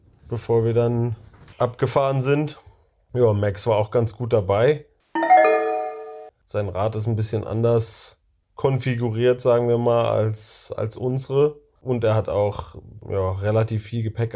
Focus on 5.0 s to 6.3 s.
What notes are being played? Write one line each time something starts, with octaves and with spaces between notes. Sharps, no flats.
E4
E5
F#5
D#5
A4